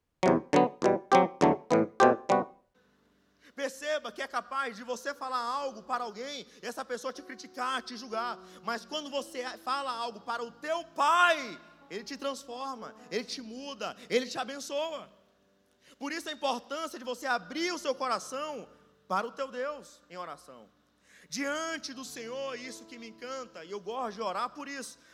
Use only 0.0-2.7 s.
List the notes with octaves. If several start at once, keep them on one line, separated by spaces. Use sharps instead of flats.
E2 C3 F#3
D3 F#3 B3
E2 B2 G3
F#3 C4 G4
E2 D3 F#3 A3
A2 E3 B3
B2 A3 C4 G4 C5
C3 G3 B3 F#4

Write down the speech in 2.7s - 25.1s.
Perceba que é capaz de você falar algo para alguém, e essa pessoa te criticar, te julgar. Mas quando você fala algo para o teu pai, ele te transforma, ele te muda, ele te abençoa. Por isso a importância de você abrir o seu coração para o teu Deus em oração. Diante do Senhor, isso que me encanta, e eu gosto de orar por isso,